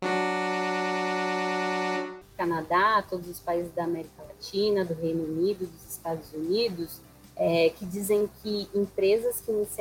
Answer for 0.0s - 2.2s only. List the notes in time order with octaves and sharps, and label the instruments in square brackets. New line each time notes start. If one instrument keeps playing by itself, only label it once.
[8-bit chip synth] F#3 D4 F#4